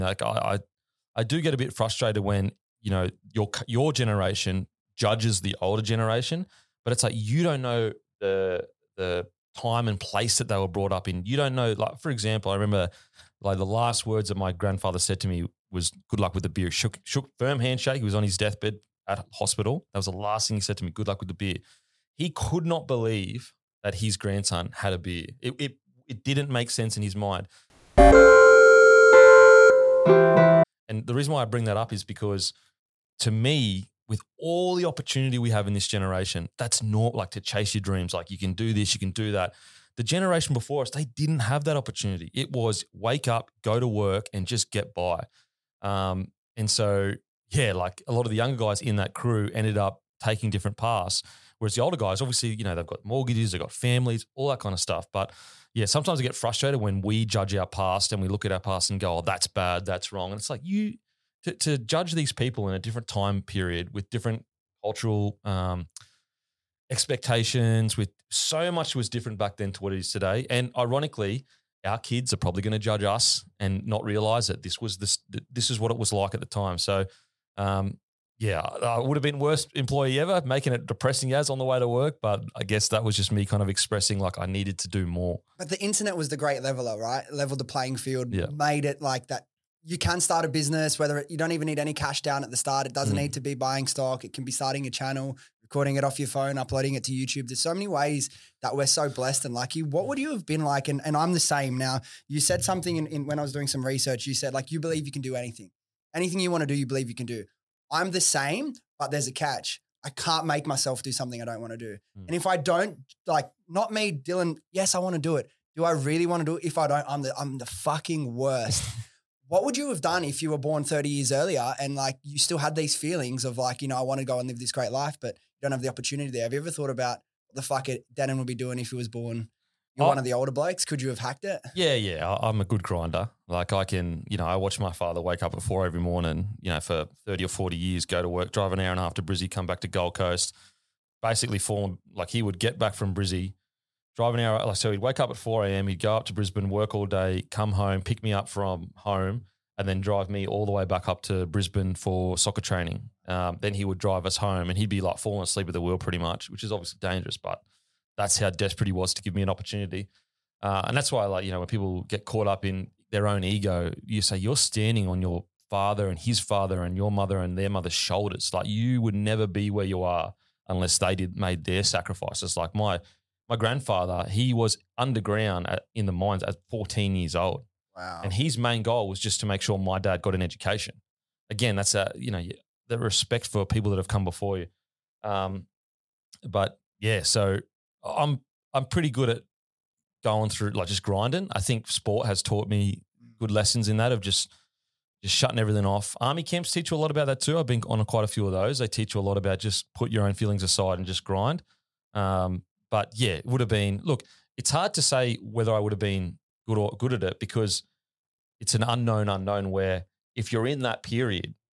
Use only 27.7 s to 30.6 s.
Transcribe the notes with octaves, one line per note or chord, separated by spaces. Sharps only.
G1 C#4 G4 D5 F5
A4 C5 F6
B4 C5 A5
E3 F4 G4
E3 B4